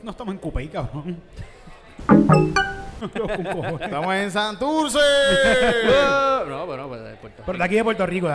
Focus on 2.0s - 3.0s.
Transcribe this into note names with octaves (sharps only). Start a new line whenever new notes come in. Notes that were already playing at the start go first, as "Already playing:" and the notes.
E3 G#3 C#4 D4
D#3 F#3 G#4 E7
G4 G5 F#6